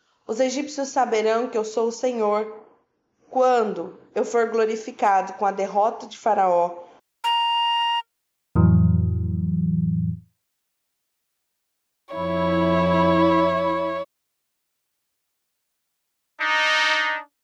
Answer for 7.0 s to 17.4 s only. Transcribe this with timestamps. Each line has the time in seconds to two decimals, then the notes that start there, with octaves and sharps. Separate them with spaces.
7.24 A#5
8.55 F2 A2 E3 F#3
12.15 F2 E4 C#5
16.41 D4 D#4